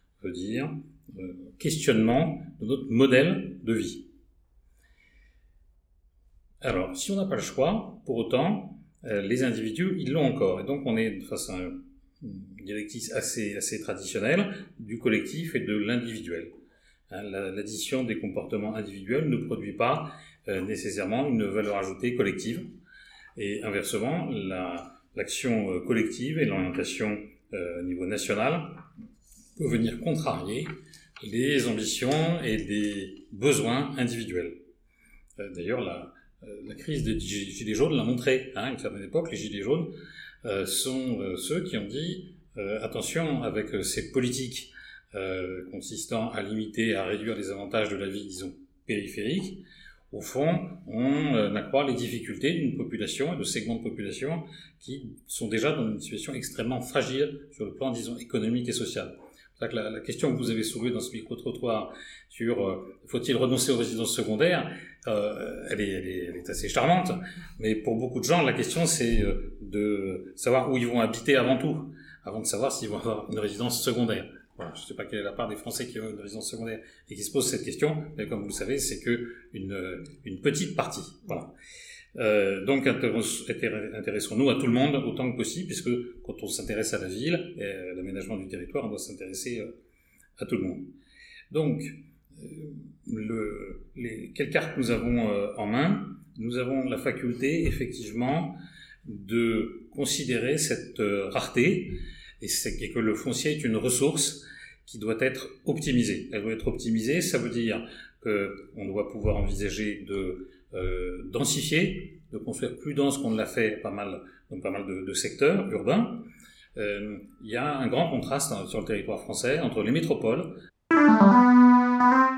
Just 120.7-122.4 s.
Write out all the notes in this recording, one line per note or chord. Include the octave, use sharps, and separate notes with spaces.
E4
D4
A3
G3
B3
B3
C4